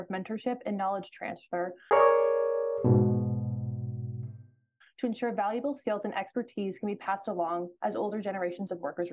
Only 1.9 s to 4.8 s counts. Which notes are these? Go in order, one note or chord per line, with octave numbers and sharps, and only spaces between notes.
G#4 A#4 C#5 D5
G#2 B2